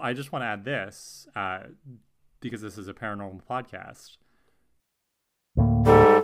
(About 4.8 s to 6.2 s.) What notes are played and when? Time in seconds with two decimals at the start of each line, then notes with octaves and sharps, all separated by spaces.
5.57 D2 A2 A#3
5.86 G#2 G3 A4